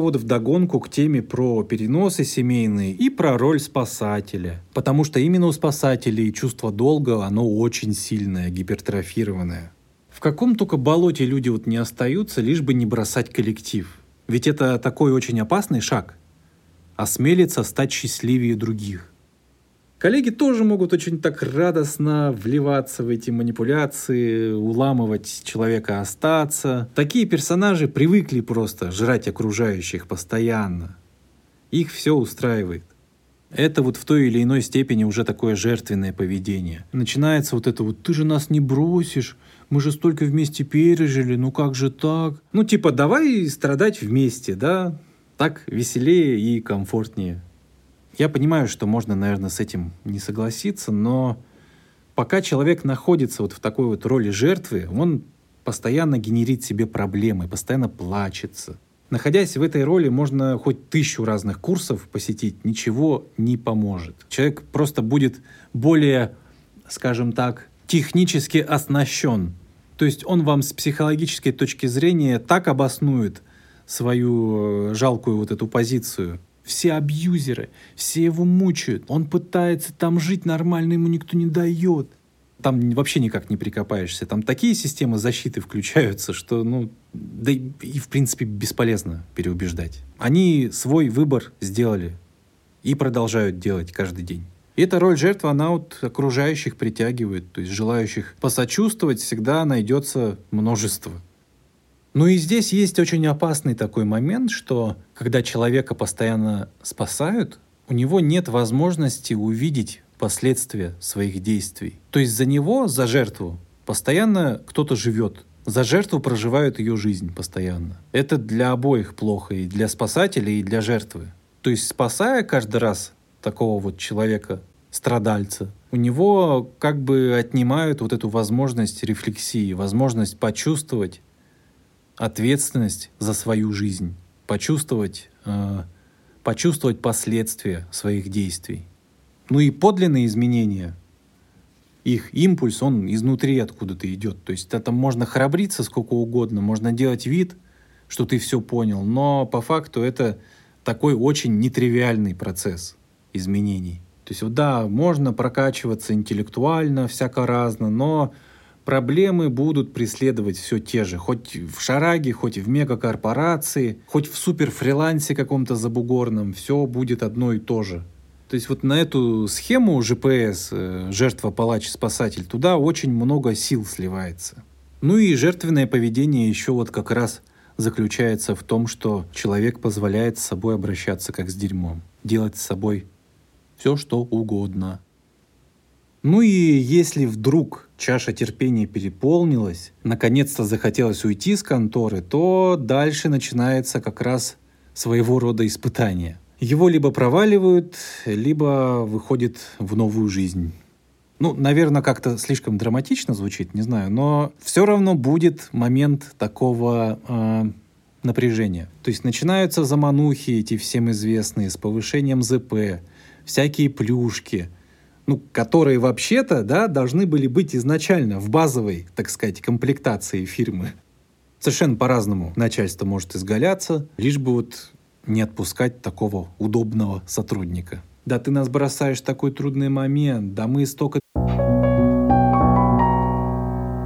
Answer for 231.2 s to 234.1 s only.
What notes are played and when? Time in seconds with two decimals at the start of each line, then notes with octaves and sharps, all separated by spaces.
231.36 B1
231.59 C#5
231.67 B2
231.83 C#5
231.98 B2
232.29 B1 G5
232.53 C#6
232.61 B1
232.76 B5
232.92 B2
232.99 A#5